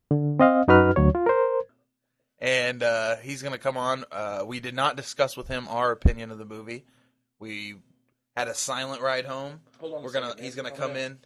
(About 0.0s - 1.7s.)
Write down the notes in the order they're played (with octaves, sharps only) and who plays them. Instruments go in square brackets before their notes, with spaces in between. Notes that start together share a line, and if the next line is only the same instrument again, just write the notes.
[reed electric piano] D3
C4 D#5 F5
F#2 D#4 F#4 B4 F6
D2 F#3 C#5
F4
A#4 C5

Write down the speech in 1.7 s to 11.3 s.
and uh, he's going to come on. Uh, we did not discuss with him our opinion of the movie. We had a silent ride home. Hold on We're gonna. second, He's gonna come in.